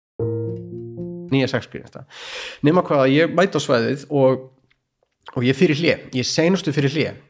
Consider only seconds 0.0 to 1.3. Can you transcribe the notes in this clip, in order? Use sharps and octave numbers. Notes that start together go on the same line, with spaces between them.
A2 A#4
F3
A#2
F3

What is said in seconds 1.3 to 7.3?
nýja sex grínista. Nema hvað að ég mæti á svæðið og, og ég fyrir hlje ég seinustu fyrir hlje